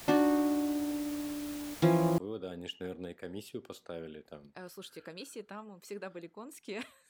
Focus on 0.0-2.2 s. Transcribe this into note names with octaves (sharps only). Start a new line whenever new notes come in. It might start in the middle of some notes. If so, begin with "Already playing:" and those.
D4 D#4 F#4
E3 F3 C#4